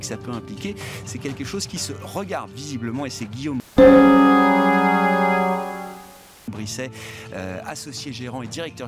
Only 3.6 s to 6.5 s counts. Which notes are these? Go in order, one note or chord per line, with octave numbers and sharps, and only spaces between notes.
F#3 G3 C#4 G#4 C5